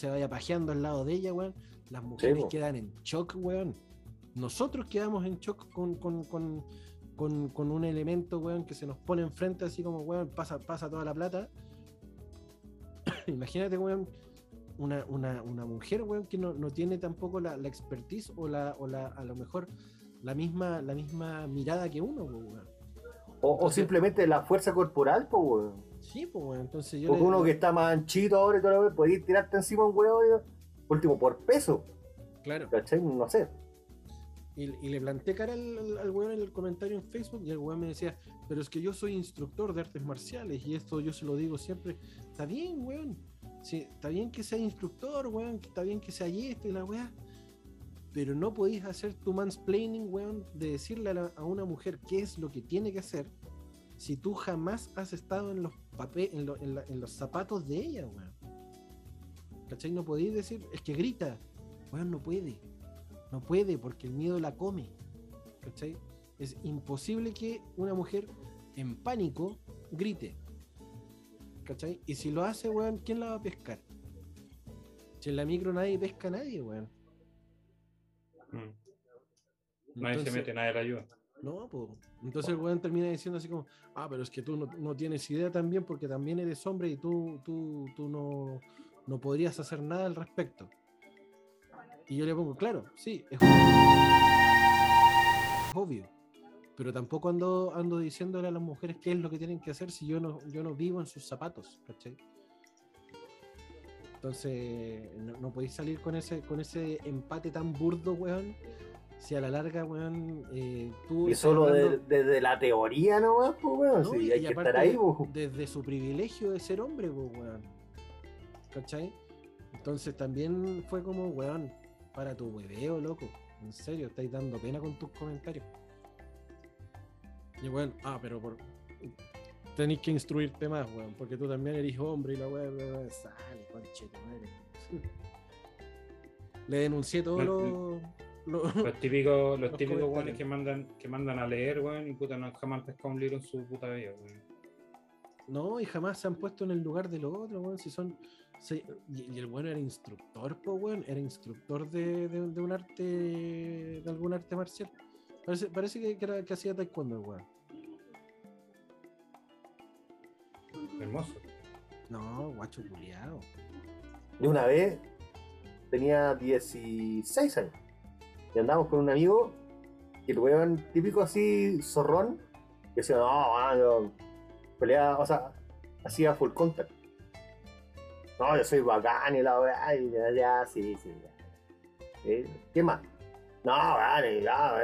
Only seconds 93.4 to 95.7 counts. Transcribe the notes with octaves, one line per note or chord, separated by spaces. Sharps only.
A#1 F2 C#3 G5 A#5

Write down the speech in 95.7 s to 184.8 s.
obvio. Pero tampoco ando, ando diciéndole a las mujeres qué es lo que tienen que hacer si yo no, yo no vivo en sus zapatos, ¿cachai? Entonces, no, no podéis salir con ese, con ese empate tan burdo, weón. Si a la larga, weón, eh, tú. Y solo de- desde la teoría nomás, pues, weón. no, sí, y- hay y que estar ahí, pues. Desde su privilegio de ser hombre, pues, weón. ¿Cachai? Entonces también fue como, weón, para tu hueveo, loco. En serio, estáis dando pena con tus comentarios. Y weón, ah, pero por. Tenéis que instruirte más, weón, porque tú también eres hombre y la weón, weón, sale, conche madre. Le denuncié todos los. los- Los típicos, los Los típicos weones que mandan, que mandan a leer, weón, y puta, no jamás pescado un libro en su puta vida, weón. No, y jamás se han puesto en el lugar de los otros, weón. Si son. Si- y, y el bueno era instructor, po, weón. Era instructor de, de- de un arte. de algún arte marcial. Parece, parece que, que era, que hacía taekwondo, el weón. Hermoso. No, guacho culiado. De una vez tenía 16 años. Y andábamos con un amigo, y el weón típico así, zorrón, que decía, no, yo peleaba, o sea, hacía full contact. No, yo soy bacán y la weá, y ya, ya, sí, sí. ya. ¿Qué más? No, vale, ya,